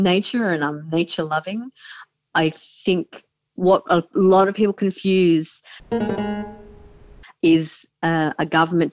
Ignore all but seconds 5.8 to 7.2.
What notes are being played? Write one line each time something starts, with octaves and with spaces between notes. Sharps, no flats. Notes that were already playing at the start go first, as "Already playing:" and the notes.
A#3
G#3
G3
G#3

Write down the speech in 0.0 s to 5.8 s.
nature and I'm nature loving, I think what a lot of people confuse